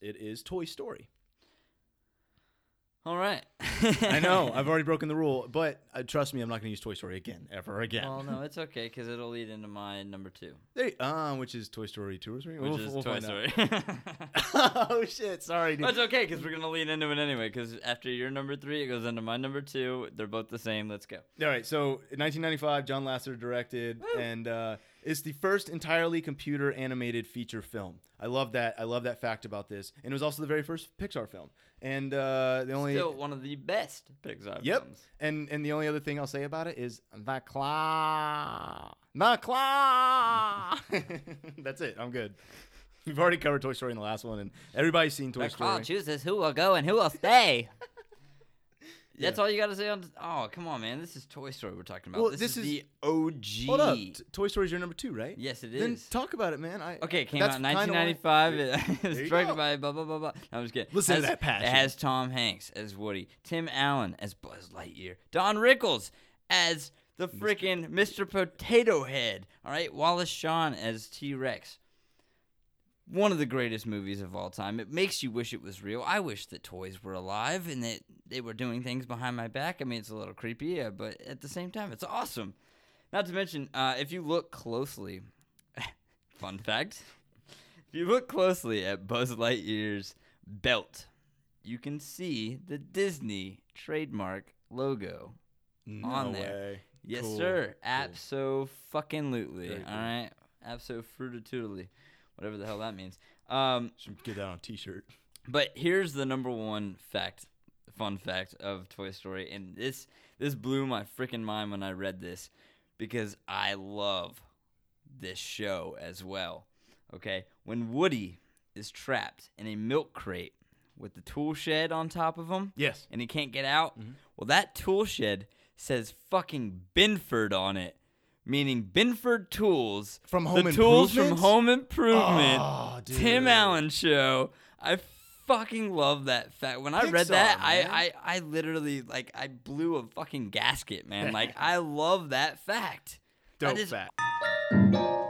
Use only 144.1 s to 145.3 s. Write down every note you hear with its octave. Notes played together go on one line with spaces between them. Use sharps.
A#5 D#6 A6
D5 D#5 F6 A6 A#6
F#2 A2 C#3 G3 A#3
F4 C5 D5 D#5 G#5 A#5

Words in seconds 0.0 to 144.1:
It is Toy Story. All right. I know I've already broken the rule, but uh, trust me, I'm not gonna use Toy Story again ever again. well, no, it's okay because it'll lead into my number two, There you- uh, which is Toy Story two or three, which We'll- is we'll Toy. Story. oh shit! Sorry, dude. That's okay because we're gonna lead into it anyway. Because after your number three, it goes into my number two. They're both the same. Let's go. All right, so in 1995, John Lasseter directed, and uh, it's the first entirely computer animated feature film. I love that. I love that fact about this, and it was also the very first Pixar film. And uh, the only Still one of the best Pixar yep, films. and and the only other thing I'll say about it is the claw, the claw. That's it. I'm good. We've already covered Toy Story in the last one, and everybody's seen Toy The Story. claw chooses who will go and who will stay. That's all you got to say on. Oh, come on, man! This is Toy Story we're talking about. Well, this, this is, is- the OG. Hold up, Toy Story's your number two, right? Yes, it Then talk about it, man. I Okay, it came out in kinda 1995. It There was directed by blah blah blah blah. No, I'm just kidding. Listen to that passion. It has Tom Hanks as Woody, Tim Allen as Buzz Lightyear, Don Rickles as the freaking Mr. Potato Head. All right, Wallace Shawn as T Rex. One of the greatest movies of all time. It makes you wish it was real. I wish that toys were alive and that they were doing things behind my back. I mean, it's a little creepy, yeah, but at the same time, it's awesome. Not to mention, uh, if you look closely, fun fact, if you look closely at Buzz Lightyear's belt, you can see the Disney trademark logo No on there. way. Yes, Cool. sir. Abso fucking lutely. cool. All right. Abso fruitatoodly. Whatever the hell that means. Um, Should get that on a T-shirt. but here's the number one fact, fun fact of Toy Story, and this this blew my freaking mind when I read this because I love this show as well. Okay, when Woody is trapped in a milk crate with the tool shed on top of him, Yes. and he can't get out, Mm-hmm. well, that tool shed says fucking Binford on it. Meaning Binford Tools From Home the tools from Home Improvement. Oh, Tim. Allen show. I fucking love that fact. When I read that. I, I I literally like I blew a fucking gasket, man. Like I love that fact. Dope that is fact.